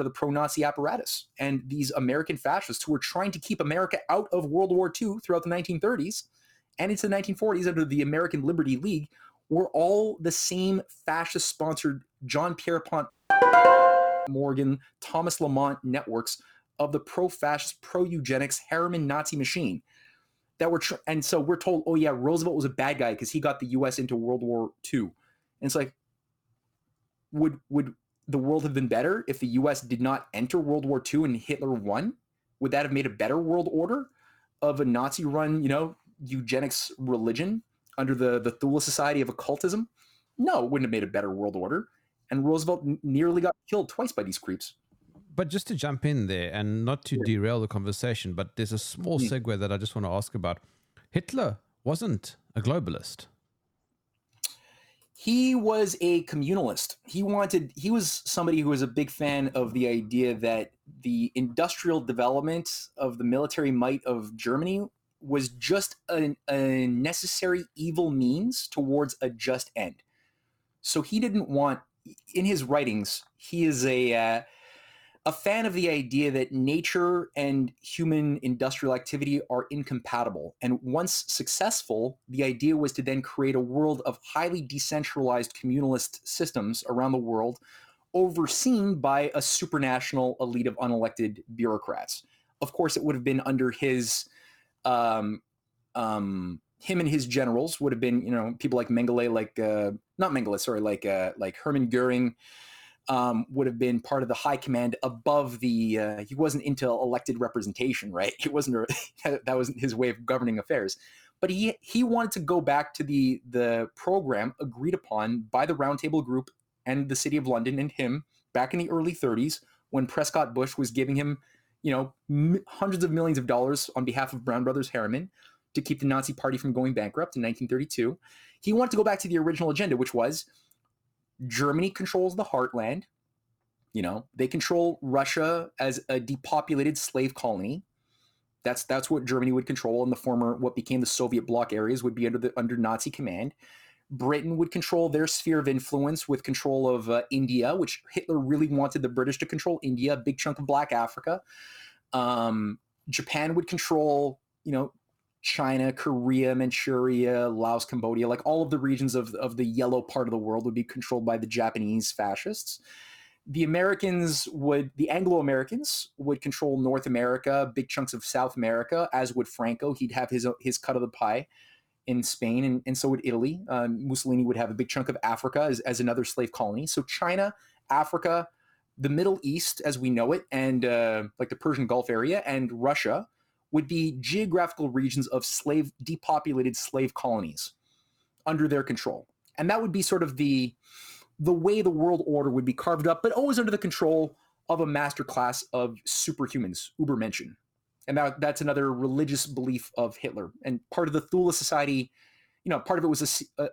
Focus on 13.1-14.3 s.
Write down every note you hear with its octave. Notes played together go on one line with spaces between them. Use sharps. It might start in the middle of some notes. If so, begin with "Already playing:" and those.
G5
B4
F5
C5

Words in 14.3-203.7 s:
Morgan, Thomas Lamont networks of the pro fascist, pro eugenics, Harriman Nazi machine. That were tr- and so we're told, oh yeah, Roosevelt was a bad guy because he got the U.S. into World War II, and it's like, would would the world have been better if the US did not enter World War II and Hitler won? Would that have made a better world order of a Nazi run, you know, eugenics religion under the, the Thule Society of Occultism? No, it wouldn't have made a better world order. And Roosevelt n- nearly got killed twice by these creeps. But just to jump in there and not to derail the conversation, but there's a small mm. segue that I just want to ask about. Hitler wasn't a globalist he was a communalist. He wanted, he was somebody who was a big fan of the idea that the industrial development of the military might of Germany was just a, a necessary evil means towards a just end. So he didn't want, in his writings, he is a, uh, a fan of the idea that nature and human industrial activity are incompatible. And once successful, the idea was to then create a world of highly decentralized communalist systems around the world, overseen by a supranational elite of unelected bureaucrats. Of course, it would have been under his, um, um, him and his generals would have been, you know, people like Mengele, like uh, not Mengele, sorry, like uh, like Hermann Goering um, would have been part of the high command above the. Uh, he wasn't into elected representation, right? He wasn't. That wasn't his way of governing affairs. But he he wanted to go back to the the program agreed upon by the Roundtable Group and the City of London and him back in the early 30s when Prescott Bush was giving him, you know, m- hundreds of millions of dollars on behalf of Brown Brothers Harriman to keep the Nazi Party from going bankrupt in 1932. He wanted to go back to the original agenda, which was Germany controls the heartland. You know, they control Russia as a depopulated slave colony. That's that's what Germany would control, and the former what became the Soviet bloc areas would be under the under Nazi command. Britain would control their sphere of influence with control of uh, India, which Hitler really wanted the British to control India, a big chunk of Black Africa. Um, Japan would control, you know, China, Korea, Manchuria, Laos, Cambodia, like all of the regions of, of the yellow part of the world would be controlled by the Japanese fascists. The Americans would, the Anglo Americans would control North America, big chunks of South America, as would Franco. He'd have his, his cut of the pie in Spain, and, and so would Italy. Um, Mussolini would have a big chunk of Africa as, as another slave colony. So China, Africa, the Middle East as we know it, and uh, like the Persian Gulf area, and Russia would be geographical regions of slave depopulated slave colonies under their control. And that would be sort of the the way the world order would be carved up, but always under the control of a master class of superhumans, Ubermenschen. And that, that's another religious belief of Hitler. And part of the Thule Society, you know, part of it was a,